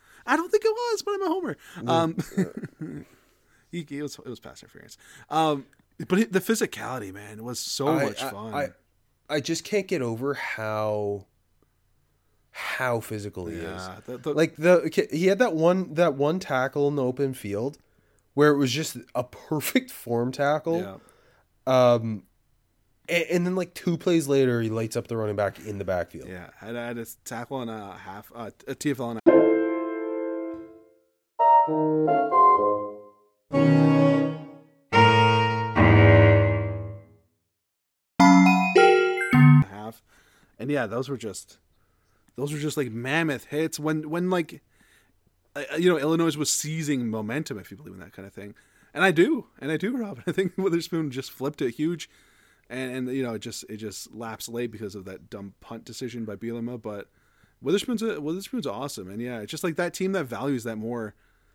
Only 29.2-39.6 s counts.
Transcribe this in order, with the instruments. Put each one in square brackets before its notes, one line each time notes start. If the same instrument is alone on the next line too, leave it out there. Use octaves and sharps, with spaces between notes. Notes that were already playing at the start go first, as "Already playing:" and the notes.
[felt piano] E4 F4 A4 C5
[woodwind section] D5 E5 A#5
D#3
A3 C#4 F5
E2 F#4 C6
G#2
[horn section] B2 C#4 [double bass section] D#3
[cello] A2 A#4
E2 G#2
[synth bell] F#3 C#4 F5 A5 B5 C7
F#5 B5 D#7
F#4 G#4 A#4 G5 F6
G6 C7
D3 B3 C#7